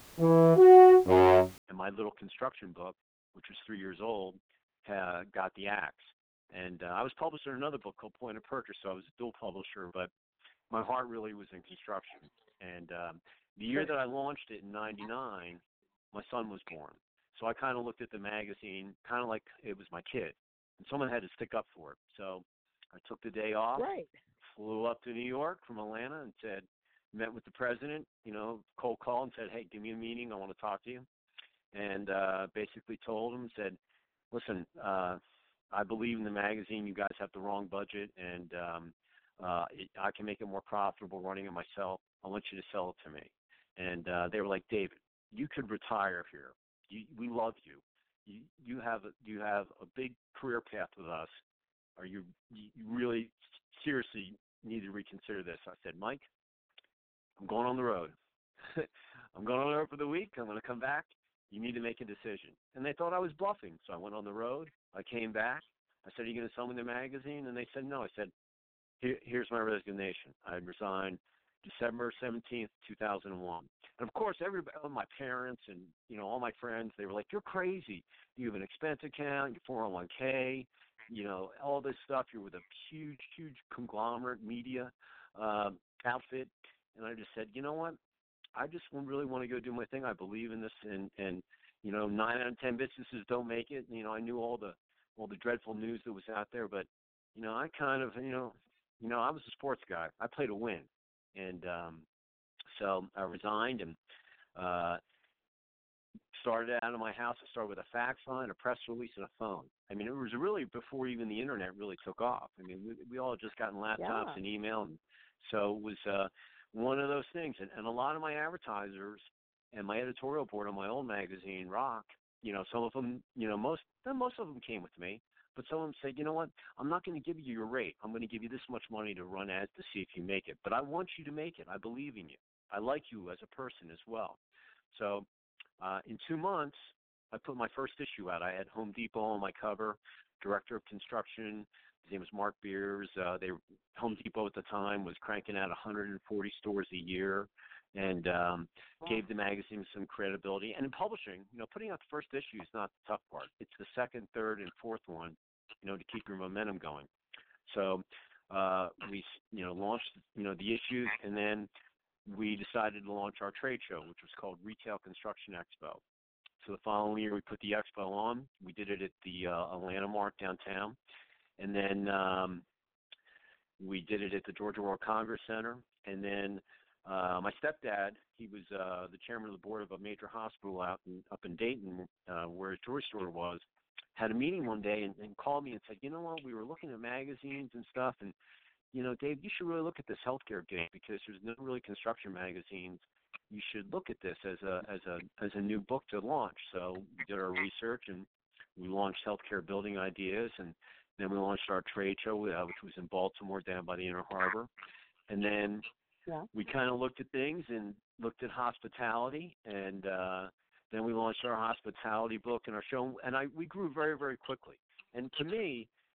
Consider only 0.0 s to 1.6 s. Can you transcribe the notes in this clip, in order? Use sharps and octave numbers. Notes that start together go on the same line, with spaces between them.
E3
F#4
F#2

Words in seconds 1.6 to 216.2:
And my little construction book, which was three years old, uh, got the axe. And uh, I was published in another book called Point of Purchase, so I was a dual publisher, but my heart really was in construction. And um, the year that I launched it in '99, my son was born. So I kind of looked at the magazine kind of like it was my kid, and someone had to stick up for it. So I took the day off, right. flew up to New York from Atlanta, and said, met with the president, you know, cold call and said, hey, give me a meeting. I want to talk to you. And uh, basically told him, said, listen, uh, I believe in the magazine. You guys have the wrong budget, and um, uh, it, I can make it more profitable running it myself. I want you to sell it to me. And uh, they were like, David, you could retire here. You, we love you. You, you have a, you have a big career path with us. Are you you really seriously need to reconsider this? I said, Mike, I'm going on the road. I'm going on the road for the week. I'm going to come back. You need to make a decision. And they thought I was bluffing. So I went on the road. I came back. I said, Are you going to sell me the magazine? And they said, No. I said, Here, Here's my resignation. I resigned December 17th, 2001. And of course, everybody, my parents and, you know, all my friends, they were like, You're crazy. You have an expense account, your 401k, you know, all this stuff. You're with a huge, huge conglomerate media uh, outfit and I just said, you know what? I just really want to go do my thing. I believe in this, and and you know, nine out of ten businesses don't make it. You know, I knew all the all the dreadful news that was out there, but you know, I kind of you know, you know, I was a sports guy. I played to win, and um, so I resigned and uh, started out of my house. I started with a fax line, a press release, and a phone. I mean, it was really before even the internet really took off. I mean, we, we all just gotten laptops yeah. and email, and so it was. uh one of those things. And, and a lot of my advertisers and my editorial board on my old magazine, Rock, you know, some of them, you know, most most of them came with me, but some of them said, you know what, I'm not going to give you your rate. I'm going to give you this much money to run ads to see if you make it. But I want you to make it. I believe in you. I like you as a person as well. So uh, in two months, I put my first issue out. I had Home Depot on my cover, director of construction, his name was Mark Beers. Uh, they Home Depot at the time was cranking out 140 stores a year, and um, gave the magazine some credibility. And in publishing, you know, putting out the first issue is not the tough part. It's the second, third, and fourth one, you know, to keep your momentum going. So uh, we, you know, launched, you know, the issues, and then we decided to launch our trade show, which was called Retail Construction Expo. So the following year, we put the expo on. We did it at the uh, Atlanta Mart downtown, and then um, we did it at the Georgia World Congress Center, and then uh, my stepdad, he was uh, the chairman of the board of a major hospital out in, up in Dayton, uh, where his store was. Had a meeting one day and, and called me and said, you know what, we were looking at magazines and stuff, and you know, Dave, you should really look at this healthcare game because there's no really construction magazines you should look at this as a as a as a new book to launch. So we did our research and we launched Healthcare Building Ideas, and then we launched our trade show, uh, which was in Baltimore, down by the Inner Harbor, and then Yeah. we kind of looked at things and looked at hospitality, and uh, then we launched our hospitality book and our show, and I we grew very very quickly. And to me,